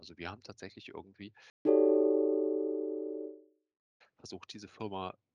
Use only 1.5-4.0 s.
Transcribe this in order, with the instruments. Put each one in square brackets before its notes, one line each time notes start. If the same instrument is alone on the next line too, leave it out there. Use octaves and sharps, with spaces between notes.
[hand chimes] D#4 F#4 G4 A4 C#5 D5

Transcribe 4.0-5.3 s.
versucht, diese Firma